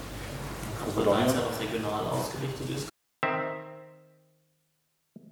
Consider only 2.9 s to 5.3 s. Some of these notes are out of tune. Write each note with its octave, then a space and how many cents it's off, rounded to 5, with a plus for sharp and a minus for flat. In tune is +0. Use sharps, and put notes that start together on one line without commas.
D#3 +0 C4 +0 E5 +0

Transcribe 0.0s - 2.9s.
Also da es ja auch regional ausgerichtet ist.